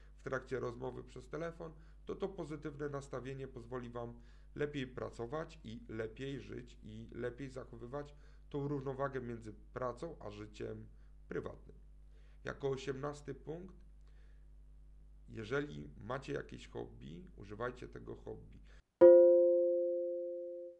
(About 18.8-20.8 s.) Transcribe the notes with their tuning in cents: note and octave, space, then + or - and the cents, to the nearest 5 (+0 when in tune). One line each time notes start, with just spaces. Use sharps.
F4 +0 C5 +0